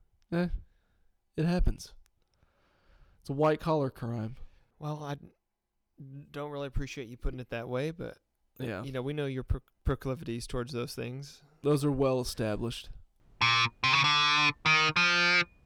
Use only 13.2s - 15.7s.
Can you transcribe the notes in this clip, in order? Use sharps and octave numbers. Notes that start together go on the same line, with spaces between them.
A#2
C3
C#3
D3
D#3
F3